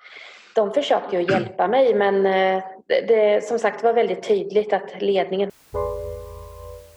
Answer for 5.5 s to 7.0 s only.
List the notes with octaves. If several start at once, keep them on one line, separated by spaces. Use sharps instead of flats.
G#1 E2 G#4 B4 D5 C6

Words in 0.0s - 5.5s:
De försökte ju hjälpa mig men eh, det, som sagt var väldigt tydligt att ledningen